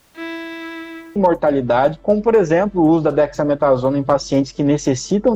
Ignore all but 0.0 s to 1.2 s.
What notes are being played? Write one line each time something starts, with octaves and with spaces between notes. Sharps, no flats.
E4